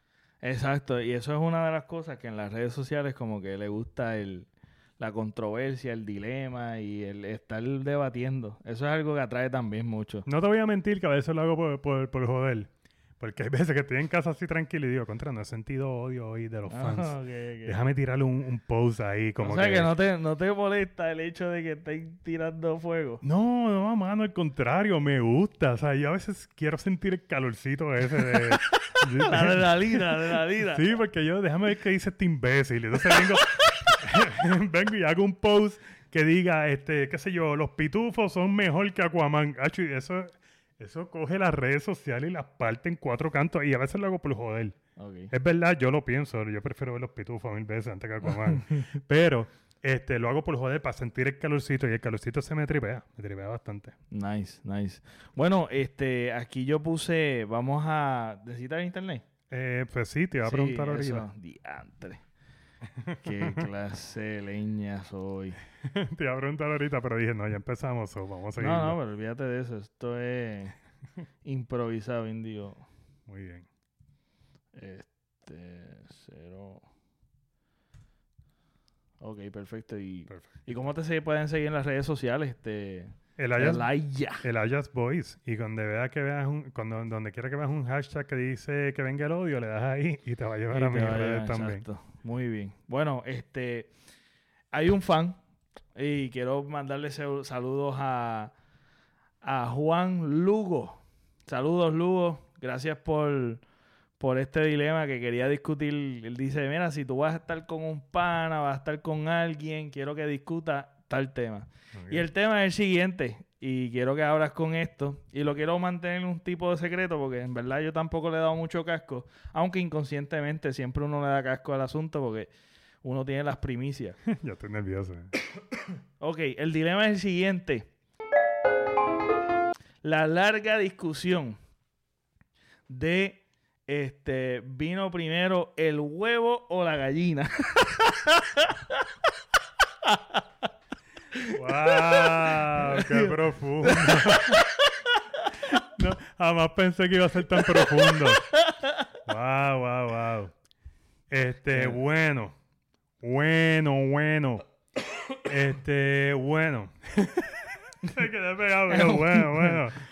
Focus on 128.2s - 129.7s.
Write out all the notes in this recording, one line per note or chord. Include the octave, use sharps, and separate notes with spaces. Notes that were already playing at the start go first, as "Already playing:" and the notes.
Already playing: A4
D5 F5
G#4 C5
G#4
G#5 C6
E4
G#4
F4 A4
F4